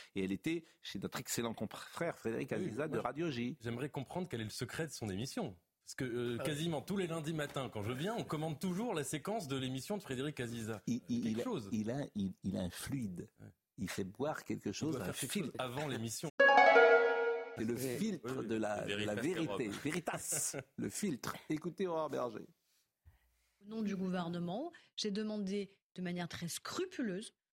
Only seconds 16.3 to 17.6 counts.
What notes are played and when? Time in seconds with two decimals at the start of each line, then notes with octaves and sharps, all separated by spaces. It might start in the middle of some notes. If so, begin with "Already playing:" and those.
16.40 C#5
16.48 G#5
16.57 F#5
16.66 E5
16.75 A#4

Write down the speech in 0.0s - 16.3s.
et elle était chez notre excellent confrère Frédéric Aziza de Radio J. J'aimerais comprendre quel est le secret de son émission. Parce que euh, quasiment tous les lundis matins, quand je viens, on commande toujours la séquence de l'émission de Frédéric Aziza. Il, il- Quelque il a, chose. il a- il- il a un fluide. Il fait boire quelque chose, un filtre. chose avant l'émission.